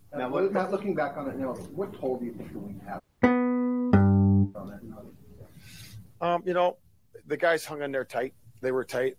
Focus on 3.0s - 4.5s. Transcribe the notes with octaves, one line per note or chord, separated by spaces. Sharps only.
B3
G2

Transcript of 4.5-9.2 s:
on that? Um, you know, the guys hung in there tight. They were tight.